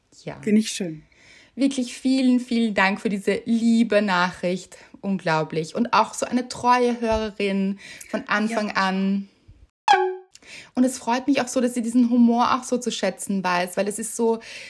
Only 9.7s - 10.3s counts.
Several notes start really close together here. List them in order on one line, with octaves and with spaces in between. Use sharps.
G#5 G5 F#4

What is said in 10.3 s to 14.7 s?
Und es freut mich auch so, dass sie diesen Humor auch so zu schätzen weiß, weil es ist so,